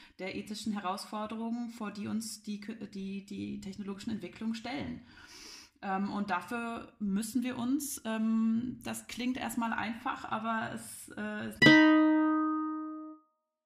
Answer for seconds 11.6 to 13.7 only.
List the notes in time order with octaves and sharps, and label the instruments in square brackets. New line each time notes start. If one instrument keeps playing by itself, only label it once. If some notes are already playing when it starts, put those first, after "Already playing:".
[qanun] D#4 B5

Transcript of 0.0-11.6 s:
der ethischen Herausforderungen, vor die uns die, die, die technologischen Entwicklungen stellen. Ähm, und dafür müssen wir uns, ähm, das klingt erstmal einfach, aber es äh, ist